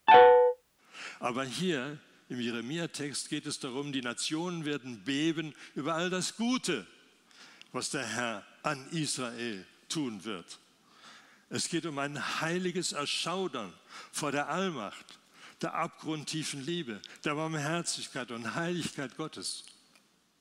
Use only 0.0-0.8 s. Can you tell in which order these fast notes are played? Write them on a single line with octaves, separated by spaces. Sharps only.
A5 F#5 B4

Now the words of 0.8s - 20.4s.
Aber hier im Jeremia-Text geht es darum, die Nationen werden beben über all das Gute, was der Herr an Israel tun wird. Es geht um ein heiliges Erschaudern vor der Allmacht, der abgrundtiefen Liebe, der Barmherzigkeit und Heiligkeit Gottes.